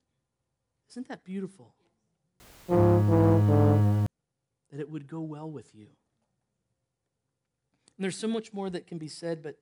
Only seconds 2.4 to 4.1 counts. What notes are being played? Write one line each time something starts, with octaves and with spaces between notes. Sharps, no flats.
G#2 F3
E3
D3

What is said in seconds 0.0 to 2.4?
Isn't that beautiful?